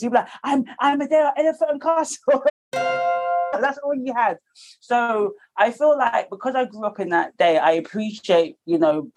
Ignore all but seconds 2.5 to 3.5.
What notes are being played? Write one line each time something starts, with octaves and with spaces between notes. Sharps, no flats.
C5 F5